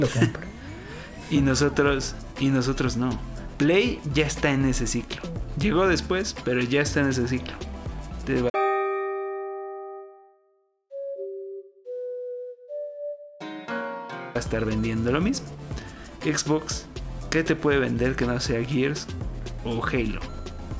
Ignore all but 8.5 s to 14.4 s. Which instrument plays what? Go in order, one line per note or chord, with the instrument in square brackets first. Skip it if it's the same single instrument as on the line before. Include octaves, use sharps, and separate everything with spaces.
[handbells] G4 D#5 G5 D#6 D7
[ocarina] C#5
G4
B4
D5
[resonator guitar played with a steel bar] F#3 G#3 D#4
[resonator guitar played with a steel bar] F2 [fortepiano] A#3 C#4 F#6
[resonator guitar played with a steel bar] C3 F3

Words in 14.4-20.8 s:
a estar vendiendo lo mismo. Xbox, ¿qué te puede vender que no sea Gears o Halo?